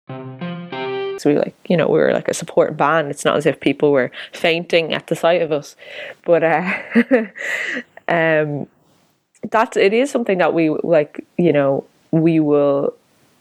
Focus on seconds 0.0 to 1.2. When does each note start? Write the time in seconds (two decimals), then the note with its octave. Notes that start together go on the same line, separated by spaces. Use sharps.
0.09 C3
0.41 F3
0.72 C3 G4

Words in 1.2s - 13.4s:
So we like, you know, we were like a support band. It's not as if people were fainting at the sight of us, but uh, um, that's it is something that we like. You know, we will